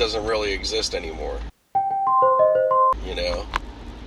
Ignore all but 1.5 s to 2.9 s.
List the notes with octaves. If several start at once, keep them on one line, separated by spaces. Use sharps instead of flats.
G5
G5
C6
C5
D#5
C5
C6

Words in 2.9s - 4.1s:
You know.